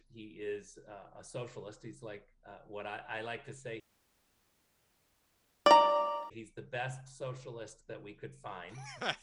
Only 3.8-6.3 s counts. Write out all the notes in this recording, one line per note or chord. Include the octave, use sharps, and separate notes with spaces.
D5 A#5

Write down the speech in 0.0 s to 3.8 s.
He is uh, a socialist. He's like uh, what I, I, like to say.